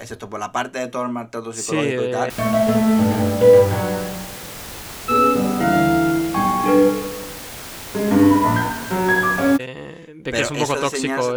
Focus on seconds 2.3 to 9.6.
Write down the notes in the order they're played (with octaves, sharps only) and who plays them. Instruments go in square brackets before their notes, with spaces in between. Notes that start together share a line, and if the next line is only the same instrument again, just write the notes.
[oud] A3
E5
A3
G2
G2
B4
G2
F#3
[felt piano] B3 C#4 G#4 [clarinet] E6
[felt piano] G3 D5 [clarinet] B3
[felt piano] D2 E3 [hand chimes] E4 [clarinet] F5
[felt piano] B1 G3 [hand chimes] G5 C#6 [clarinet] G#5
[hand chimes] D4 A4 B4
[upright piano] G#3
G2
B5
A#1
G6
F#3
G#6
D6
C#4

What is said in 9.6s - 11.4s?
de, que es un poco tóxico.